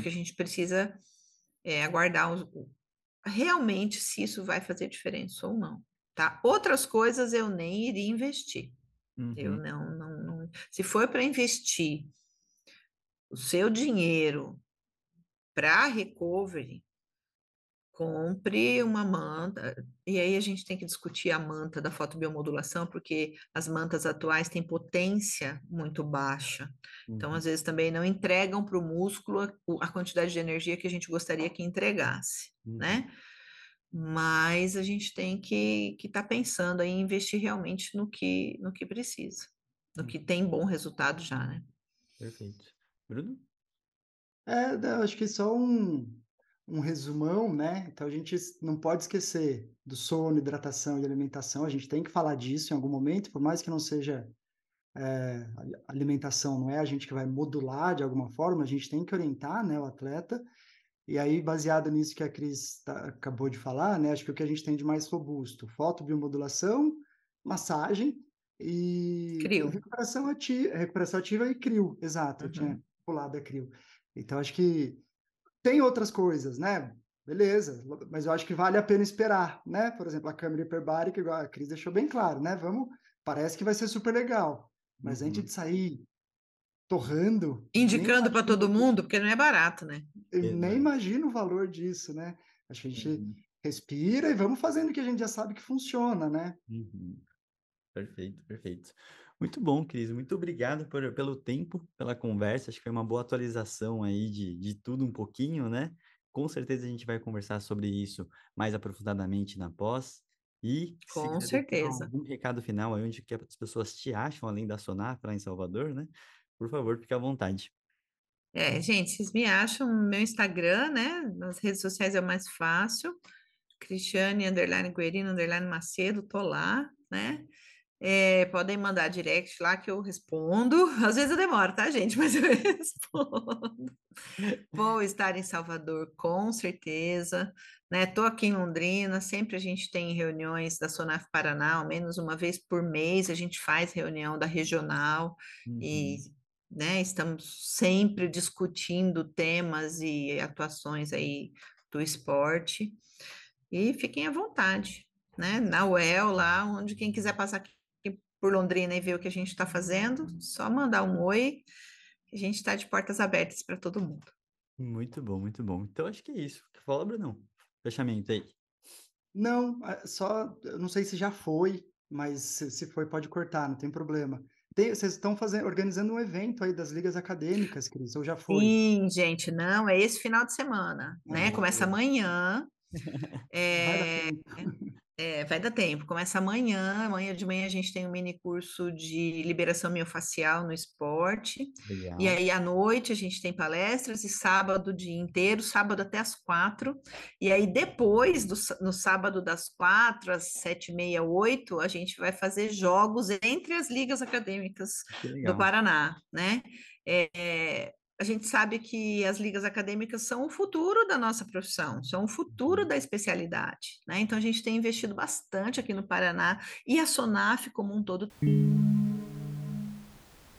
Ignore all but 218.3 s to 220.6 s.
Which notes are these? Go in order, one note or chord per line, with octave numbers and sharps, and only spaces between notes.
D3 G#3